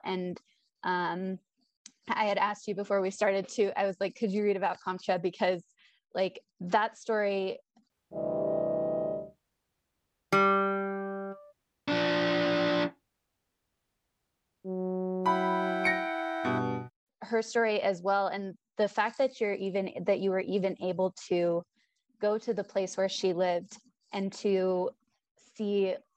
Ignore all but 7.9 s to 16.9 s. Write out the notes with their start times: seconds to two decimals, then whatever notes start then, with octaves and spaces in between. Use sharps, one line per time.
8.13 D2 C3 E3 G3 D#5
10.32 G3
11.88 F3 D4
14.66 F#3
15.26 E4 F#5 G5 B5
15.84 A#6 C#7 D7
16.45 G2 B2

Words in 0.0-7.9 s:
And um, I had asked you before we started to, I was like, could you read about Kamsha? Because like that story,